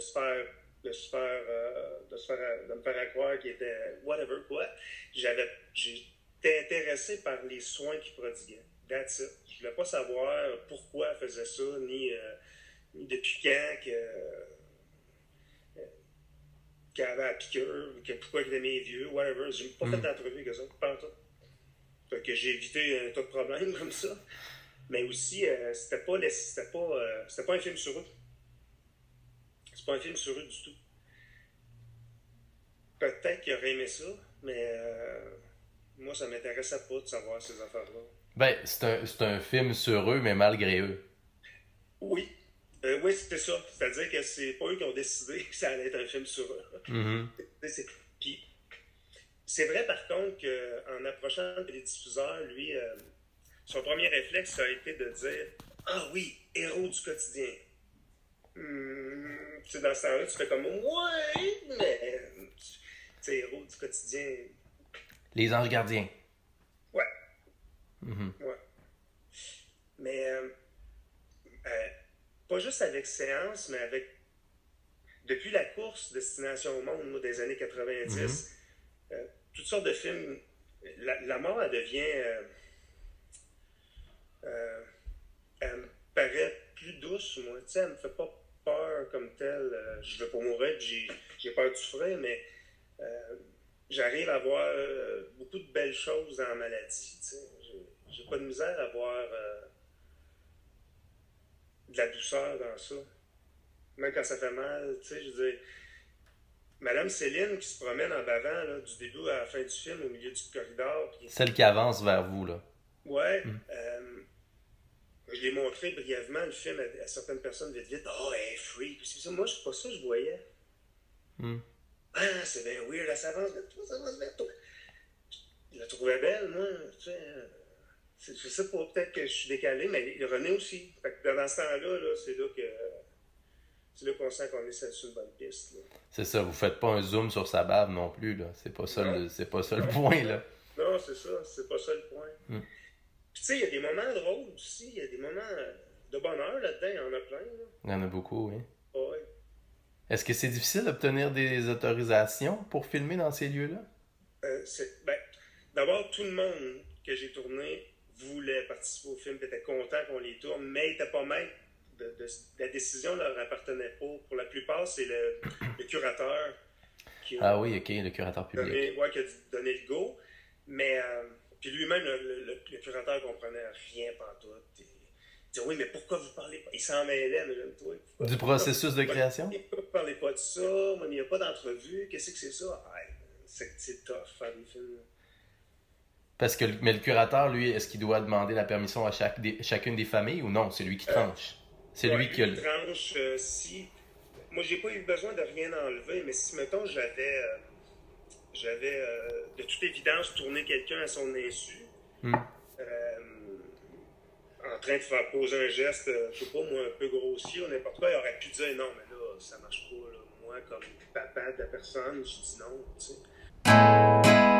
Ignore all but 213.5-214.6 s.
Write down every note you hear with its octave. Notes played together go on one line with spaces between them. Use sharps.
A2 G#3 B3 E4 A4
G#3 B3 E4 G#4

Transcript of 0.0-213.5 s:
se faire de se faire, euh, de, se faire de me faire croire qu'il était whatever quoi. J'avais, j'étais intéressé par les soins qu'il prodiguait. That's it. Je voulais pas savoir pourquoi elle faisait ça, ni, euh, ni depuis quand que. Euh, qui avait la piqûre, qui pourquoi il aimait les vieux, whatever. J'ai pas fait Mm. d'entrevue eux autres, pas en tout. Fait que j'ai évité un tas de problèmes comme ça. Mais aussi, c'était pas, les- c'était pas, c'était pas un film sur eux. C'est pas un film sur eux du tout. Peut-être qu'il aurait aimé ça, mais euh, moi, ça m'intéressait pas de savoir ces affaires-là. Ben, c'est un, c'est un film sur eux, mais malgré eux. Oui. Euh, oui, c'était ça. C'est-à-dire que c'est pas eux qui ont décidé que ça allait être un film sur eux. Mhm. C'est- Puis, c'est vrai par contre qu'en approchant les diffuseurs, lui, euh, son premier réflexe, ça a été de dire Ah oui, héros du quotidien. Hmm, tu dans ce temps-là, tu fais comme Ouais, mais. Tu héros du quotidien. Les anges gardiens. Ouais. Mhm. Ouais. Mais euh, euh, pas juste avec Séance, mais avec. Depuis la course Destination au Monde moi, des années 90, euh, toutes sortes de films. La, la mort, elle devient. elle me paraît plus douce, moi. Tu sais, elle me fait pas peur comme telle. Euh, je veux pas mourir, j'ai, j'ai peur de souffrir, mais euh, j'arrive à voir euh, beaucoup de belles choses dans la maladie. J'ai, pas de misère à voir euh, de la douceur dans ça. Même quand ça fait mal, tu sais, je veux dire. Madame Céline qui se promène en bavant là, du début à la fin du film au milieu du corridor. Celle qui avance vers vous, là. ouais, euh, je l'ai montré brièvement le film à, à certaines personnes vite vite. Oh, elle freak. C'est ça, moi, c'est pas ça que je voyais. Hmm. Ah, c'est bien weird, elle s'avance vers toi, ça s'avance vers toi. Je la trouvais belle, moi, tu sais. c'est- Je sais pas, peut-être que je suis décalé, mais René aussi. Fait que dans ce temps-là, là, c'est là que. C'est là qu'on sent qu'on est sur une bonne piste. C'est ça, vous faites pas un zoom sur sa bave non plus, là. C'est pas ça, le, c'est pas ça le point, là. Non, c'est ça, c'est pas ça le point. Mm. Puis tu sais, il y a des moments drôles aussi, il y a des moments de bonheur là-dedans, il y en a plein. Là. Il y en a beaucoup, oui. Ouais. Est-ce que c'est difficile d'obtenir des autorisations pour filmer dans ces lieux-là? Euh, ben, D'abord, tout le monde que j'ai tourné voulait participer au film, était content qu'on les tourne, mais n'était pas maître. De, de- la décision leur appartenait pas. Pour la plupart, c'est le, le curateur qui a, Ah oui, ok, le curateur public. donné, ouais, qui a donné le go. Mais euh, puis lui-même, le, le- le- le curateur comprenait rien pantoute. Il dit oui, mais pourquoi vous parlez pas? Il s'en mêlait, mais j'aime toi. Pourquoi- Du processus de création? Pourquoi vous parlez pas de ça? Moi, Il n'y a pas d'entrevue. Qu'est-ce que c'est ça? C'est c'est tough faire des films. Parce que, mais le curateur, lui, est-ce qu'il doit demander la permission à chaque des- chacune des familles ou non? C'est lui qui tranche. C'est Ouais, lui qui a le... il tranche euh, si. Moi, j'ai pas eu besoin de rien enlever, mais si, mettons, j'avais. euh, j'avais, euh, de toute évidence, tourné quelqu'un à son insu, Hmm. euh, en train de faire poser un geste, euh, je sais pas, moi, un peu grossier ou n'importe quoi, il aurait pu dire non, mais là, ça marche pas, là. Moi, comme papa de la personne, je dis non, tu sais.